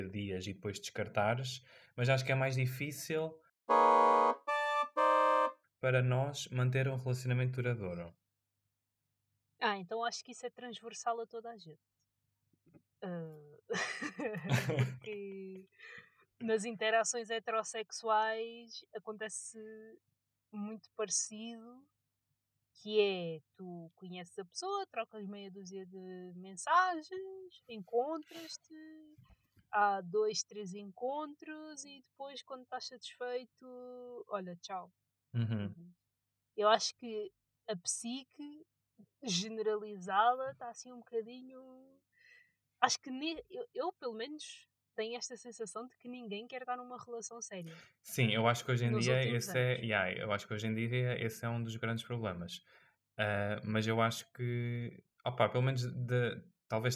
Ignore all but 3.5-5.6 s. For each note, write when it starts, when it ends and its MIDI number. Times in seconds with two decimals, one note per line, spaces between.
3.69 4.30 58
3.69 4.30 63
3.69 4.30 68
3.69 4.30 71
3.69 4.30 73
4.48 4.82 74
4.48 4.82 81
4.48 4.82 86
4.97 5.46 63
4.97 5.46 72
4.97 5.46 74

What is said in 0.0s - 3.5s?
de dias e depois descartares, mas acho que é mais difícil